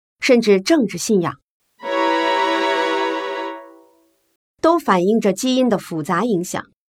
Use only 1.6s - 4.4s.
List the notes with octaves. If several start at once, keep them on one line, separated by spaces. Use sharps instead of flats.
E4 G4 B4 C#5 A#5 B5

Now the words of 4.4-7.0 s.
都反映着基因的复杂影响。